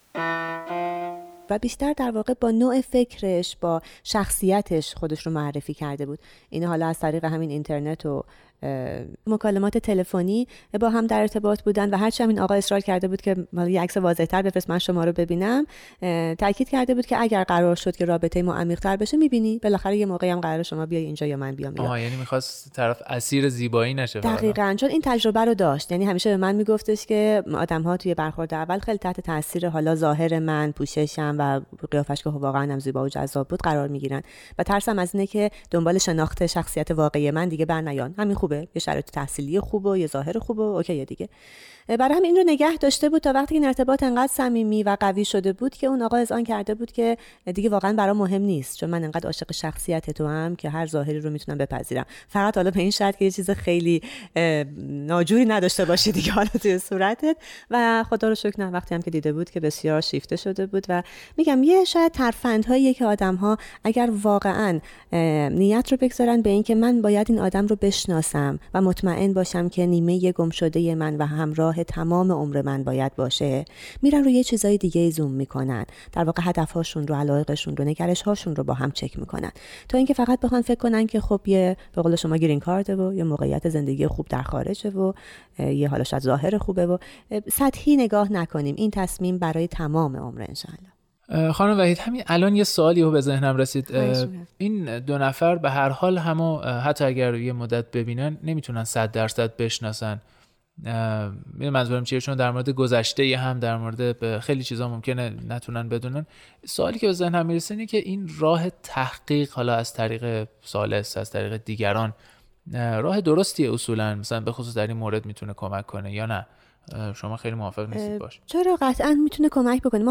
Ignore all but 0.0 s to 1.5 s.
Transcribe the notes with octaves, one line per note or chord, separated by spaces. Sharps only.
E3
F3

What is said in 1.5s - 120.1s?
و بیشتر در واقع با نوع فکرش با شخصیتش خودش رو معرفی کرده بود. این حالا از طریق همین اینترنت و مکالمات تلفنی با هم در ارتباط بودن و هرچند این آقا اصرار کرده بود که یه عکس واضحتر بفرست من شما رو ببینم تاکید کرده بود که اگر قرار شد که رابطه ما عمیق‌تر بشه می‌بینی. بالاخره یه موقعی هم قرار شما بیای اینجا یا من بیام آها یعنی می‌خواست طرف اسیر زیبایی نشه دقیقاً چون این تجربه رو داشت. یعنی همیشه به من میگفتش که آدم ها توی برخورد اول خیلی تحت تاثیر حالا ظاهر من پوششم و قیافش که واقعا هم زیبا و جذاب بود قرار می‌گیرن. و ترسم از اینه که دنبال شناخت شخصیت واقعی من دیگه برنیان. همین خوب خوبه یه شرایط تحصیلی خوبه یه ظاهر خوبه اوکی دیگه. برای همین رو نگه داشته بود تا وقتی این ارتباط انقدر صمیمی و قوی شده بود که اون آقا از آن کرده بود که دیگه واقعا برام مهم نیست چون من انقدر عاشق شخصیت تو هم که هر ظاهری رو می‌تونم بپذیرم. فقط حالا به این شرط که یه چیز خیلی ناجوری نداشته باشی دیگه حالا توی صورتت. و خدا رو شکر نه وقتی هم که دیده بود که بسیار شیفته شده بود و میگم یه شاید ترفندهایی که آدم ها اگر واقعا نیت رو بگذارن به اینکه من باید این آدم رو بشناسم و مطمئن باشم که نیمه گم شده من و همراه تمام عمر من باید باشه میرن روی یه چیزای دیگه زوم می‌کنن. در واقع هدفهاشون رو علایقشون رو نگرش هاشون رو با هم چک می‌کنن. تا اینکه فقط بخوان فکر کنن که خب یه به قول شما گرین کارده و یه موقعیت زندگی خوب در خارجه و یه حالا شاید ظاهر خوبه و سطحی نگاه نکنیم. این تصمیم برای تمام عمر انشالله خانم وحید همین الان یه سوالی رو به ذهنم رسید. این دو نفر به هر حال همو حتی اگر یه مدت ببینن نمی‌تونن صد درصد بشناسن. منظورم چیه؟ چون در مورد گذشته هم در مورد خیلی چیزا ممکنه نتونن بدونن. سوالی که به ذهن هم می‌رسه اینه که این راه تحقیق حالا از طریق سالس از طریق دیگران راه درستی اصولا. مثلا به خصوص در این مورد می‌تونه کمک کنه یا نه؟ شما خیلی موافق نیستید باش. چرا قطعا می‌تونه کمک بکنه؟ ما